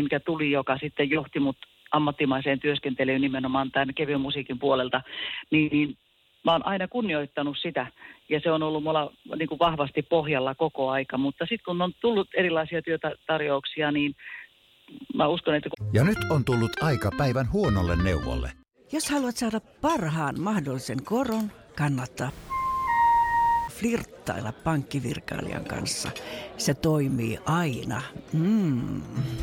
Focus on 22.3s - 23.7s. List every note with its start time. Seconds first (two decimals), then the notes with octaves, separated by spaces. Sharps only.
22.51 C6
22.88 A#5
23.25 A#5